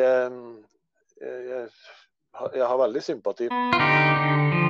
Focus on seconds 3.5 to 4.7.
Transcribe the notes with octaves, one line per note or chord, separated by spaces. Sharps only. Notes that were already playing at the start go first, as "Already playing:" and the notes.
Already playing: B3
F4
D3 D#4 G4
D3
F3